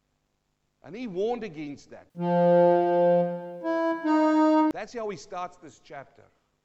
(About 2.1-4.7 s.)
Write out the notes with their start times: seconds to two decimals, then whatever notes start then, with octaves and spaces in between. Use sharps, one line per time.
2.17 F3
3.63 E4
4.05 D#4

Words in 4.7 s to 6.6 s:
That's how he starts this chapter.